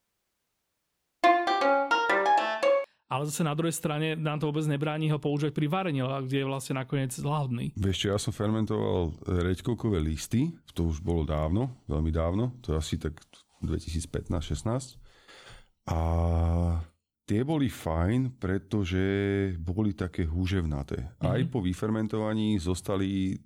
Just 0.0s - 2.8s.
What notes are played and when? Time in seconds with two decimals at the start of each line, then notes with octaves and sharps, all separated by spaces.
1.24 F4
1.47 G4
1.61 C#4
1.91 A#4
2.09 G3
2.26 G#5
2.38 A3
2.63 C#5